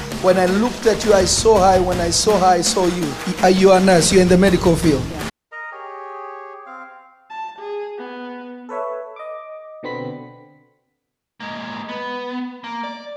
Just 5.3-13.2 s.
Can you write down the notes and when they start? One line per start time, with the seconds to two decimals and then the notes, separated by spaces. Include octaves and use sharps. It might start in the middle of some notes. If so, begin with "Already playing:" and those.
5.52 A#4 D#5 A#5
5.72 G4 G#4 C#5
6.66 C4 F5
7.30 A5
7.59 G#4
7.97 B3
8.69 A4 B4 C#5 E5
9.16 D#5 D6
9.83 B2 D3 B3 C4 B5 B6
11.40 G#3 A#3
11.89 B3
12.64 A#3
12.84 D5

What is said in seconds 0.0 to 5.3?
When I looked at you, I saw her. When I saw her, I saw you. Are you a nurse? You're in the medical field.